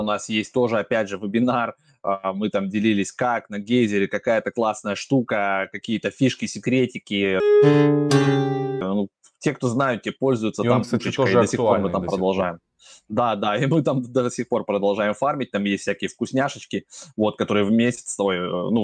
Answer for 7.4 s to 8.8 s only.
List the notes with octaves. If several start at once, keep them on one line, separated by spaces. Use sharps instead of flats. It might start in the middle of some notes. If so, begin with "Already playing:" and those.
Already playing: G#4
D3
C#3 G4